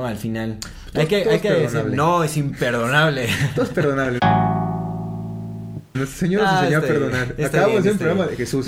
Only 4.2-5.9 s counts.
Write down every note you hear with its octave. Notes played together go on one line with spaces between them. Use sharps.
A1 F#3 F#4 G#5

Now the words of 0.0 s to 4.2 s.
Al final. Todo- hay que, hay que decir, no, es imperdonable. Todo es perdonable.